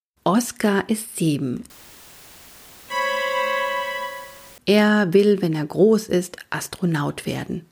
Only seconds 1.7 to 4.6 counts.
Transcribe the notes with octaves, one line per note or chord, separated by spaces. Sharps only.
C5 C#5 B5